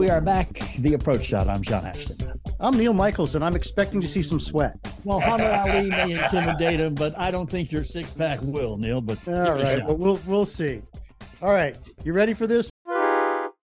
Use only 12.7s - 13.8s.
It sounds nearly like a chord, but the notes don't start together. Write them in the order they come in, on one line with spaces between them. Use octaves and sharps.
F4 B4 G4 D#4 G#4